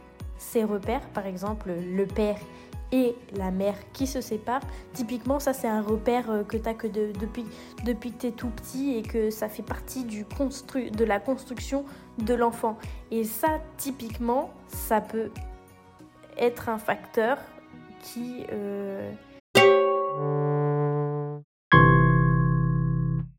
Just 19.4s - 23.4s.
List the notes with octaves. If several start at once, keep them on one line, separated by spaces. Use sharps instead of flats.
G4 C#5
D3
G1 C3 E3 C6 C#6 G#6